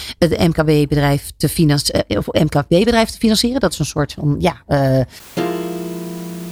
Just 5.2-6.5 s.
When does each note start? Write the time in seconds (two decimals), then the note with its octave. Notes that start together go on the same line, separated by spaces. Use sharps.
5.37 F3 G#3 A#3 E4 F4